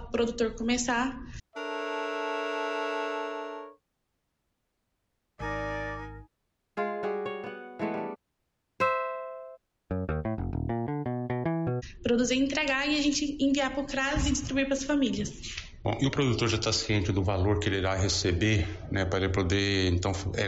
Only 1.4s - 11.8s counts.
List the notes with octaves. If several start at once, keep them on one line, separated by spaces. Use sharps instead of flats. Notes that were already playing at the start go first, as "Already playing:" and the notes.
D4 A4 A#4 C#5 E5
G#1 D#4 A#4 D5 G#5
G#3 F4 G#4
G3 F#4 G#4
C#5
B3 F#5
E3 G#3 A3 B3
G3 D4
C5 E5
F#2
D#2
A2
F1
D#1
A#2
D3
B2
B2
E3
B2